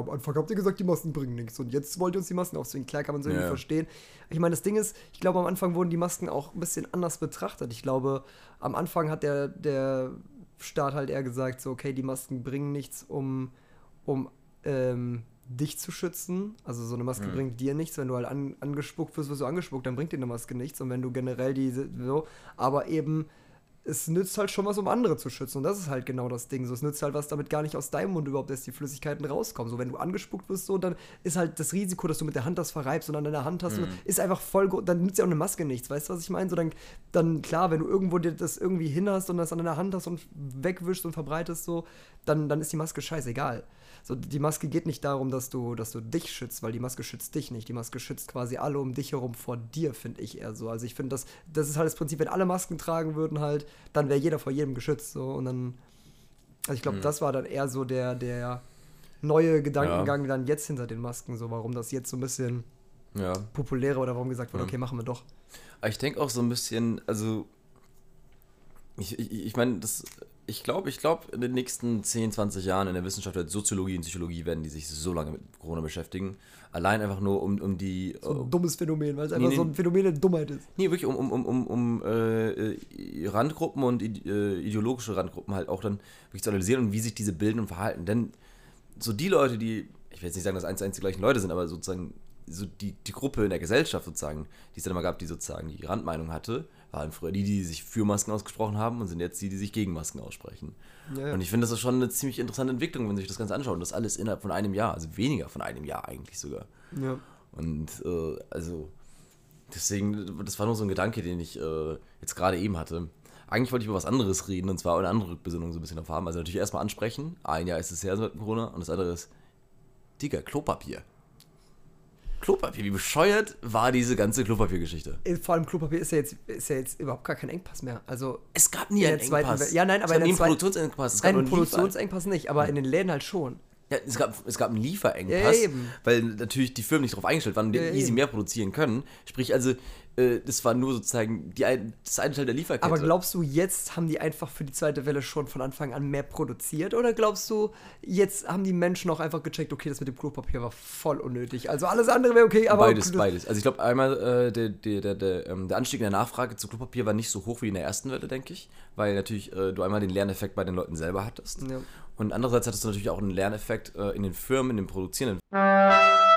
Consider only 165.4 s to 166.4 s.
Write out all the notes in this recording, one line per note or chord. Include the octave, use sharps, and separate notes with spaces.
G3
E5